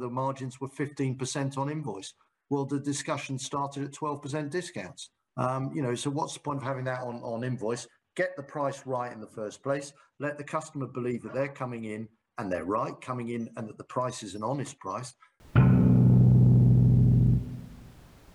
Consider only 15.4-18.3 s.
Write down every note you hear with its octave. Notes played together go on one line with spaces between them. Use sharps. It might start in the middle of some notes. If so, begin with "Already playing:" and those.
A1 G2 B2 F#3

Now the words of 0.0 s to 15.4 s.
the margins were 15% on invoice. Well, the discussion started at 12% discounts. Um, you know, so what's the point of having that on, on invoice? Get the price right in the first place, let the customer believe that they're coming in and they're right, coming in and that the price is an honest price.